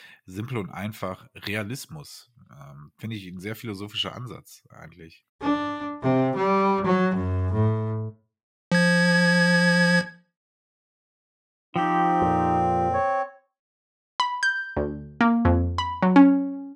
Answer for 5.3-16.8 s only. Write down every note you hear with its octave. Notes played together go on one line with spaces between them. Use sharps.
D4
C3
G3
F#3
F#2
A2
F3 G#6
F3 C4 D#4 G4
F2 A#2
C#5
B5
G6
D2
A#3
F2
B5
F#3
C#4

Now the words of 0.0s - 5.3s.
simpel und einfach Realismus. Ähm, Finde ich ein sehr philosophischer Ansatz eigentlich.